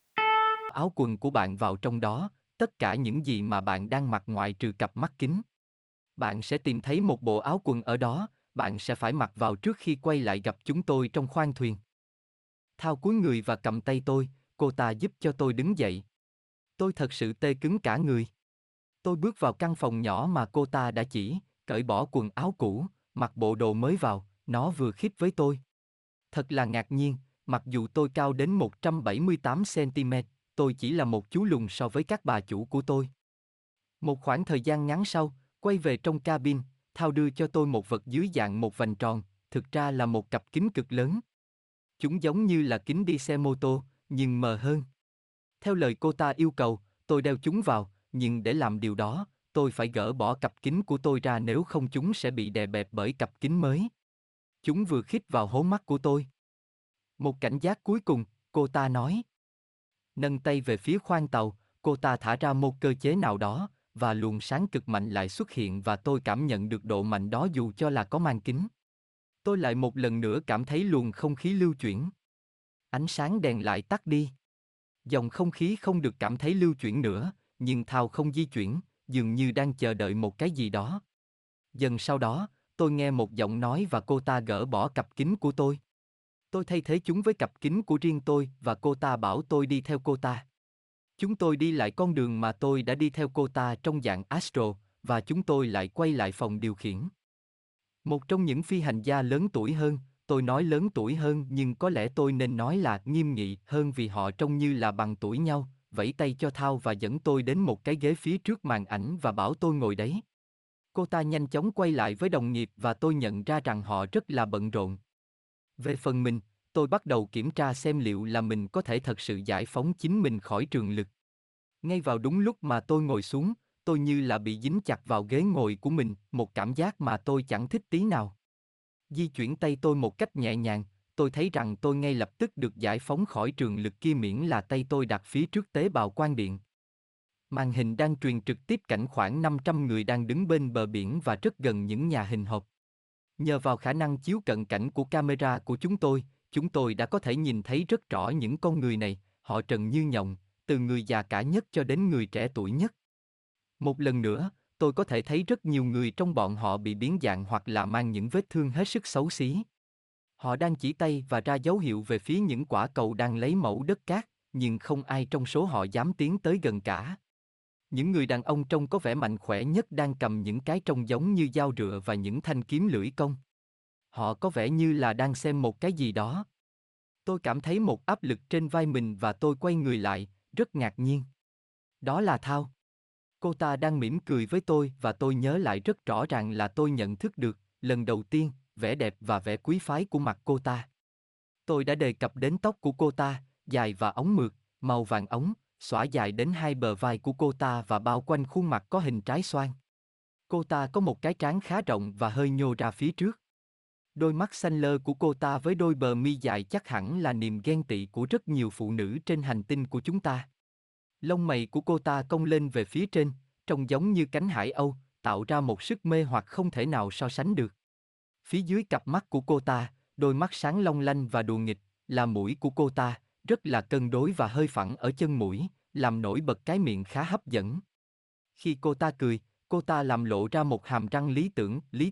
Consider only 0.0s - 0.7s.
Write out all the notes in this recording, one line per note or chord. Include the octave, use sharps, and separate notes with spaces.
A4